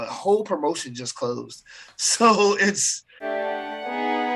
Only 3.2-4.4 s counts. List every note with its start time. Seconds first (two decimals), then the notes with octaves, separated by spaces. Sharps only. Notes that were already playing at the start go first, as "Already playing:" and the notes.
Already playing: A3 D4 G4
3.46 F#5
3.87 B3 D#4 G#4